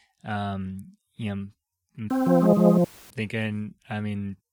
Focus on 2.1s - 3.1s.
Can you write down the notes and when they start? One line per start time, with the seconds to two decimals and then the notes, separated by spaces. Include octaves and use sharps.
2.11 C4
2.26 F3
2.42 G#3
2.57 F3